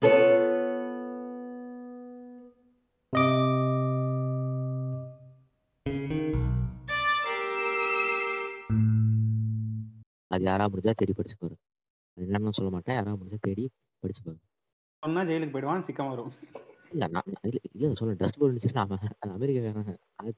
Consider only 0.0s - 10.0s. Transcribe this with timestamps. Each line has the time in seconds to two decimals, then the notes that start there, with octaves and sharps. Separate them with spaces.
0.02 B3 F4 A4 B4 C#5
3.13 C3 D#5 D6
5.86 C#3
6.10 D#3
6.33 B1
6.88 D5 A6
7.26 G4 A#4 E6 C7
8.70 A2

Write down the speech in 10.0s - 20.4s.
அது யாரா முடிஞ்சா தேடி படிச்சு என்னன்னு சொல்ல மாட்டேன். யாரா முடிஞ்சா தேடி படிச்சு பாரு சொன்னா ஜெயிலுக்கு போயிடுவான் சிக்கம் வரும். இல்ல நான் இல்ல சொல்ல டஸ்ட் பவுல் இன்சிடென்ட் அவன் அது அமெரிக்காக்காரன் ஆயிரத்தி